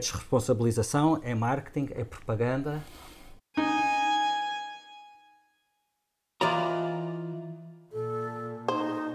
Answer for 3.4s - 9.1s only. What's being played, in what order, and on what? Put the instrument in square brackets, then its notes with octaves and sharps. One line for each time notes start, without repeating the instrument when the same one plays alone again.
[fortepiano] D#4 [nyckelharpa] G#5
[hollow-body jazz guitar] E3 F4 D5 D#5 A#5
[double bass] A#2 [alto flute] A4
[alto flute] D#4 [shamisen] C5